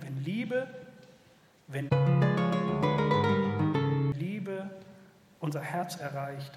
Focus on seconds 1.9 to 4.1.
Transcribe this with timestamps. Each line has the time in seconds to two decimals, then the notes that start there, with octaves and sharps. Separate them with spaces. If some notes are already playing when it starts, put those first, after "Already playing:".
1.91 C#3 B4
2.06 F3
2.22 G#3 D5
2.37 F3 C#5
2.52 G#3 C#5
2.68 D2
2.83 D3 B4
2.98 G#3 A#4
3.11 G#2 B4
3.24 A#4
3.29 G3
3.44 G#2
3.59 D#3
3.74 C#3 A4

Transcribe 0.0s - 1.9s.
Wenn Liebe, wenn